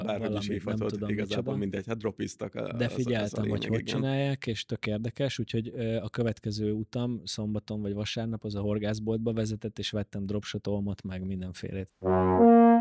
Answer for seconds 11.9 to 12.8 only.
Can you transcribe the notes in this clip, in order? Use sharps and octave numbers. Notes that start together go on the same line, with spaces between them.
F#2
A#3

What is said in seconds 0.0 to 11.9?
bárhogy is hívhatod, igazából micsoda. mindegy, hát dropisztak. De figyeltem, az, az hogy hogy csinálják, és tök érdekes, úgyhogy a következő utam szombaton vagy vasárnap az a horgászboltba vezetett, és vettem dropshot olmot, meg mindenfélét